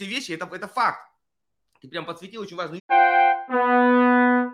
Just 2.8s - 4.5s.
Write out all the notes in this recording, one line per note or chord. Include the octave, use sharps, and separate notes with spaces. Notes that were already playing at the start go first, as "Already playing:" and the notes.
F4 C5 F#5 G5
B3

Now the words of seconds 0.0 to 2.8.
вещи, это, это факт. Ты прям подсветил очень важную